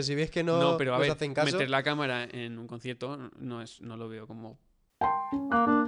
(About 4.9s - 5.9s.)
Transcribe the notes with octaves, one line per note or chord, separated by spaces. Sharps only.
G5 A5 C6
C#4
A#3 F#6
A#3 D4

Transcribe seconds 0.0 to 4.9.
Si ves que no, No, pero a ver, hacen caso, meter la cámara en un concierto no es no lo veo como